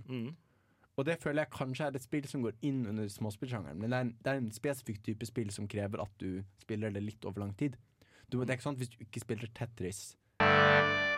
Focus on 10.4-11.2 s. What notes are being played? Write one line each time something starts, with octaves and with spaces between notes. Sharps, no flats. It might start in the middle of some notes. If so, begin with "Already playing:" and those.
Already playing: G2 D3 A3 D4
D5